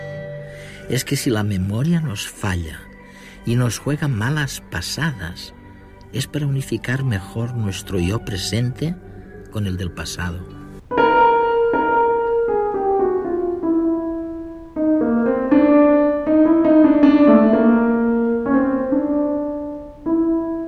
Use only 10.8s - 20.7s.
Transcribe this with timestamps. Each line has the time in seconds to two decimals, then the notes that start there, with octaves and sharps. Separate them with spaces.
10.91 B4
10.98 A#4
11.73 A#4
12.48 G#4
12.74 G4
12.99 F#4
13.25 F4
13.63 E4
14.76 D#4
15.01 A#3
15.26 C4
15.51 D4
16.26 D#4
16.45 E4
16.65 D#4
16.84 D4
17.03 D4
17.27 A3
17.53 A#3
18.46 C#4
18.54 C4
18.92 D4
20.06 E4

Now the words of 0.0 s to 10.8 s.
es que si la memoria nos falla y nos juega malas pasadas, es para unificar mejor nuestro yo presente con el del pasado